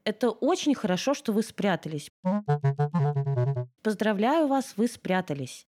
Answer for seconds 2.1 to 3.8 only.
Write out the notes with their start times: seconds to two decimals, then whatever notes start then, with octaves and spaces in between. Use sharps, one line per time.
2.25 F#3
2.32 G#3
2.48 D3
2.64 C#3
2.79 D3
2.94 F3
2.99 C#3
3.05 D3
3.15 C#3
3.26 C#3
3.36 B2
3.46 C#3
3.56 B2